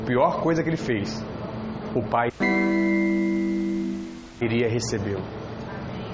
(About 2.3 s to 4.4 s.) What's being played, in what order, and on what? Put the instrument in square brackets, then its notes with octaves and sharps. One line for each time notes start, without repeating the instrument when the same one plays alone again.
[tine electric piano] G3 B3 E4 B6 C7